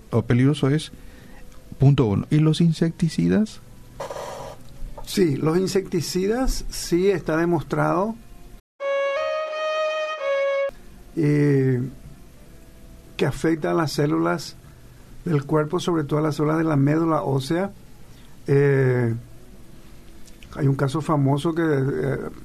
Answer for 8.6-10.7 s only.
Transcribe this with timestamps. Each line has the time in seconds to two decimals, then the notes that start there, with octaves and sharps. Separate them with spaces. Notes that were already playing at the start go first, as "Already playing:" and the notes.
8.82 C#5
9.16 D#5
9.51 D#5
10.21 C#5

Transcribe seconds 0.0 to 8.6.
¿O peligroso es? Punto uno. ¿Y los insecticidas? Sí, los insecticidas sí está demostrado